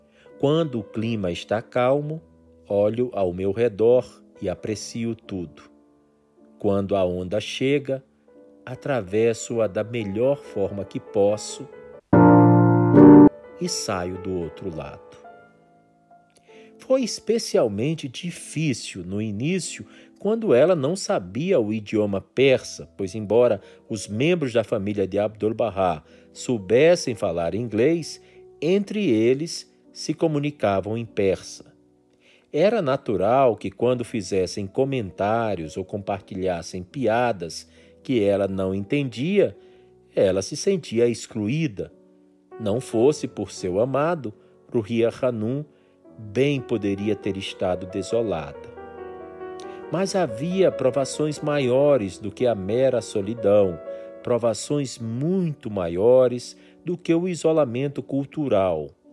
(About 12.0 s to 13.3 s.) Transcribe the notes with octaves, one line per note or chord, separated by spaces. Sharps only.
A#2 F3 A#3 D4 F4
D3 G3 A#3 D4 F#4